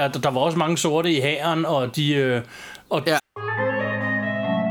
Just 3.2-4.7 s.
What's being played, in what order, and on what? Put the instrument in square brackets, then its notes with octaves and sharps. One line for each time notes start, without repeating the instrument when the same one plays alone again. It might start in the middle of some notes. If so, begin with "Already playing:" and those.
[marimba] A2 [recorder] G#4
[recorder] A4
[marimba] G#3 C4 [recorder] C5
[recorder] C#5
[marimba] A2 [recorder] D#5
[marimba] G#3 C4 [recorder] D#5
[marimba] C3 [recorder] E5
[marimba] F#3 A3 C#4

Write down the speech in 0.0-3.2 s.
at der var også mange sorte i hæren, og de... Øh, og Ja.